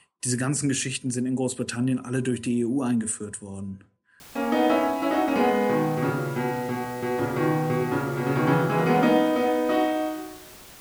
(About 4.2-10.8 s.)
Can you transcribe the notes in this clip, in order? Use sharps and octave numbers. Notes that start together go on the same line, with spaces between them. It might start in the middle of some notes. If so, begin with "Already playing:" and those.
A#3 C#4
B3 D#4
C#4 E4
C#4 E4
D#4 F#4
A#3 C#4
G#3 B3
B2 D#3
B2
A#2 C#3
B2
B2
B2
A#2 C#3
B2 D#3
B2
B2
A#2 C#3
B2
C#3
B2 D#3
C#3 E3
E3 G#3
F#3 A#3
G#3 B3
A#3 C#4
B3 D#4
B3 D#4
D#4 F#4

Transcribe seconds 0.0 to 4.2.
Diese ganzen Geschichten sind in Großbritannien alle durch die EU eingeführt worden.